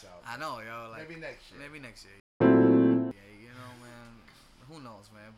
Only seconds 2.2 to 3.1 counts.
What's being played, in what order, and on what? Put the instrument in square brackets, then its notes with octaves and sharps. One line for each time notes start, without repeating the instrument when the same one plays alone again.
[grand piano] A#2 F#3 A3 C4 E4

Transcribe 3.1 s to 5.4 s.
Yeah, you know, man. Who knows, man?